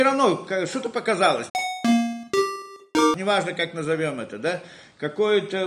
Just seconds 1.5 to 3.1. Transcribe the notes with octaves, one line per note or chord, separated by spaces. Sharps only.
F#5
A#3
G4
D#4 A#4 D6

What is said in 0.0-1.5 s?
равно, что-то показалось,